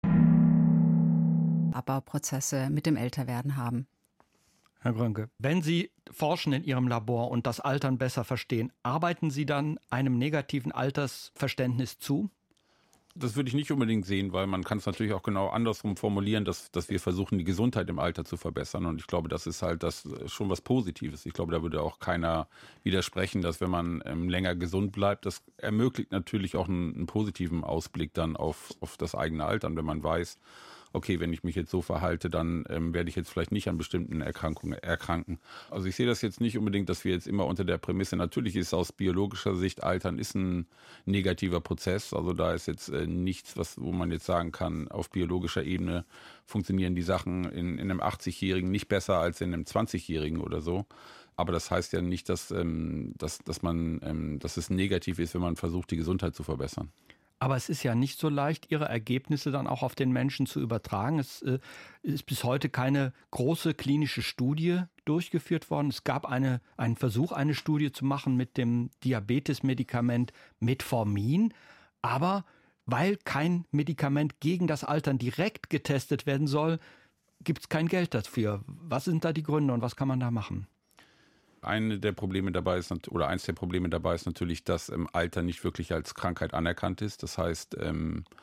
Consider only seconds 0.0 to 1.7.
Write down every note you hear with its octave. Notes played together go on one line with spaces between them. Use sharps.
E3 G3 A3 A#3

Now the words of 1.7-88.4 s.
Abbauprozesse mit dem Älterwerden haben. Herr Grönke, wenn Sie forschen in Ihrem Labor und das Altern besser verstehen, arbeiten Sie dann einem negativen Altersverständnis zu? Das würde ich nicht unbedingt sehen, weil man kann es natürlich auch genau andersrum formulieren, dass, dass wir versuchen, die Gesundheit im Alter zu verbessern. Und ich glaube, das ist halt das äh, schon was Positives. Ich glaube, da würde auch keiner widersprechen, dass wenn man ähm, länger gesund bleibt, das ermöglicht natürlich auch einen, einen positiven Ausblick dann auf, auf das eigene Altern, wenn man weiß, okay, wenn ich mich jetzt so verhalte, dann ähm, werde ich jetzt vielleicht nicht an bestimmten Erkrankungen erkranken. Also ich sehe das jetzt nicht unbedingt, dass wir jetzt immer unter der Prämisse, natürlich ist aus biologischer Sicht Altern ist ein negativer Prozess. Also da ist jetzt äh, nichts, was, wo man jetzt sagen kann, auf biologischer Ebene funktionieren die Sachen in, in einem 80-Jährigen nicht besser als in einem 20-Jährigen oder so. Aber das heißt ja nicht, dass, ähm, dass, dass man, ähm, dass es negativ ist, wenn man versucht, die Gesundheit zu verbessern. Aber es ist ja nicht so leicht, Ihre Ergebnisse dann auch auf den Menschen zu übertragen. Es äh, ist bis heute keine große klinische Studie durchgeführt worden. Es gab eine, einen Versuch, eine Studie zu machen mit dem Diabetesmedikament Metformin. Aber weil kein Medikament gegen das Altern direkt getestet werden soll, gibt es kein Geld dafür. Was sind da die Gründe und was kann man da machen? Eine der Probleme dabei ist, oder eins der Probleme dabei ist natürlich, dass ähm, Alter nicht wirklich als Krankheit anerkannt ist. Das heißt, ähm,